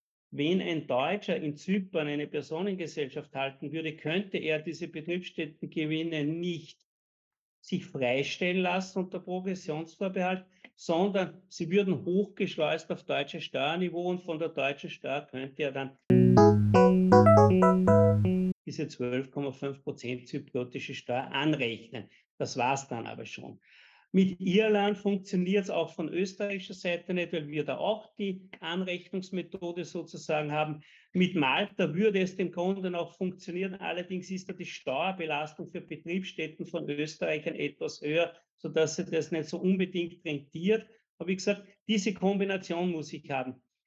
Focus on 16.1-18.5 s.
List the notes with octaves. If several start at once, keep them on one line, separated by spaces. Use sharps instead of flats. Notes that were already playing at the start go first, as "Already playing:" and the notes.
Already playing: B2 F#3
G#2 E4 G#4
F#3 F#4 B4
G#2 F#4 B4
E5
G#4 C#5
F#3
B4 E5
G#2 B4 E5
F#3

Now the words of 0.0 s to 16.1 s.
wenn ein Deutscher in Zypern eine Personengesellschaft halten würde, könnte er diese Betriebsstättengewinne nicht sich freistellen lassen unter Progressionsvorbehalt, sondern sie würden hochgeschleust auf deutsches Steuerniveau und von der deutschen Steuer könnte er dann